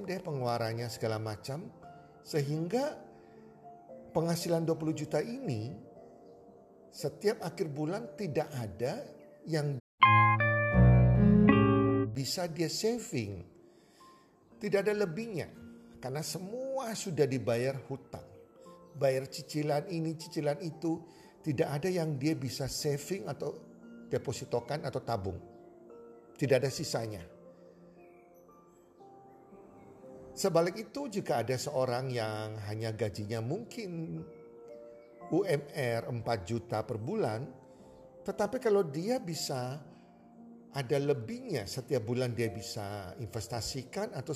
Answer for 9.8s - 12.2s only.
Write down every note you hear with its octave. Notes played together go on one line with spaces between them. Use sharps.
A2 G#5 C6
D5
B1 F#3
F3 G#3
A2 C#4 G4